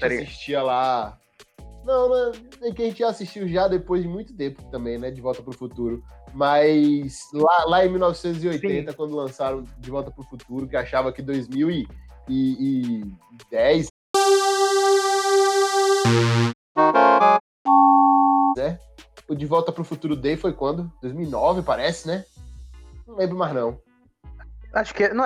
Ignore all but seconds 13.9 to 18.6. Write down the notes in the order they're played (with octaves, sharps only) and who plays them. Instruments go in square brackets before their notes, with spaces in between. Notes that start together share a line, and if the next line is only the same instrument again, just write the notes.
[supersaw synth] G4
A#2
[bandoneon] D#3 D#4 F#4
A3 C#4 F4 A#4 C5
F#3 G#3 G#4 G#5 D6
[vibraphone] C#4 G5 A5 C#6